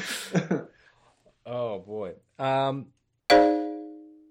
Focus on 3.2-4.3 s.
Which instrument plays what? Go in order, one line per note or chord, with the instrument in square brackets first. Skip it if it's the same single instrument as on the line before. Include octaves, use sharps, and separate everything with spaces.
[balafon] D#4 G#4 C5 D5 F5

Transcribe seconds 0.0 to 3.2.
oh boy. Um,